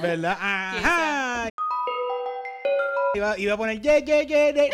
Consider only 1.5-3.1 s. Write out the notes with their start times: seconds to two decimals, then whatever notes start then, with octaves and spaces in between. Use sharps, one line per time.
1.58 D#6
1.71 B5
1.87 B4
2.10 G5
2.26 G5
2.45 C7
2.65 C#5
2.79 F6
2.97 B5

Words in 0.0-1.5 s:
¿Verdad? Ajá.